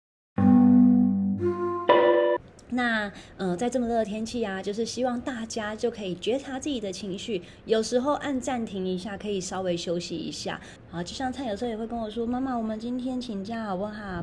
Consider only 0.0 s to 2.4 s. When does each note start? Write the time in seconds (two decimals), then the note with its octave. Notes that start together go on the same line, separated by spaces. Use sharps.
0.38 G2 B3
1.39 F4
1.89 B4 D5 B5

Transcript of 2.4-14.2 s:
那呃，在这么热的天气啊，就是希望大家就可以觉察自己的情绪，有时候按暂停一下，可以稍微休息一下。好，就像灿有时候也会跟我说：“妈妈，我们今天请假好不好？